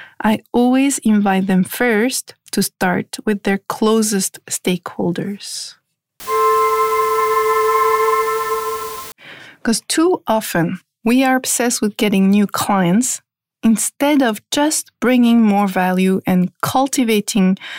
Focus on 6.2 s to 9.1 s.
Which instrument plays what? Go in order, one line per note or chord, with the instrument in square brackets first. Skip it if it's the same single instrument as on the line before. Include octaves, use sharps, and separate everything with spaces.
[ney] A4 [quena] C6